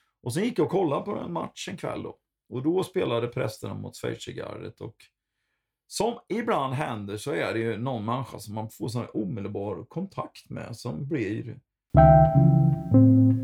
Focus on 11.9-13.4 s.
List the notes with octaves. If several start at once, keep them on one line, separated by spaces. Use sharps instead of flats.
C#2 D#3 E5 G5
C#3 E3 F3
A2 C4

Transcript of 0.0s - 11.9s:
Och sen gick jag och kollade på en match en kväll då. Och då spelade prästerna mot schweizergardet och som ibland händer så är det ju någon människa som man får sån här omedelbar kontakt med som blir...